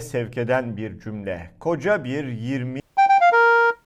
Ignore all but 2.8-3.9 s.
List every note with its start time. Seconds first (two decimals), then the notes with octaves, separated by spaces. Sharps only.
2.98 G5
3.09 G5
3.21 F5
3.32 A#4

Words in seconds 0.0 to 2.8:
sevk eden bir cümle. Koca bir 20